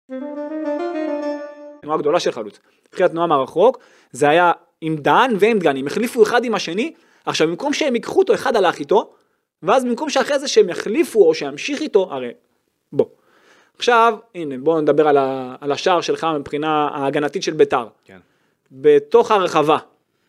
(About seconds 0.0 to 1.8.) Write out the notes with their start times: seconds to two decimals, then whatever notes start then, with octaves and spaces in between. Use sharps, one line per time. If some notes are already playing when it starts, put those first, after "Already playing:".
0.10 C4
0.21 D4
0.35 D4
0.49 D#4
0.64 D4
0.79 F4
0.93 D#4
1.07 D4
1.22 D4